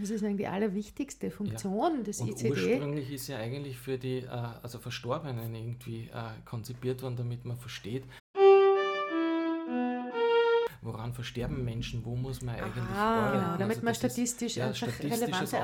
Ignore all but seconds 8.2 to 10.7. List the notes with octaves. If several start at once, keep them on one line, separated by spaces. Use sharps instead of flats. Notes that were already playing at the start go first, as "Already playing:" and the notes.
G4
D5
E4
B3
A#4